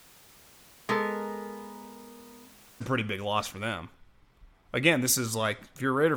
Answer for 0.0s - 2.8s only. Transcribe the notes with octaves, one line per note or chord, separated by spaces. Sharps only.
G#3 B3 A4 A#4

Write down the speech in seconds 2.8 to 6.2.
pretty big loss for them. Again, this is like if you're a Raider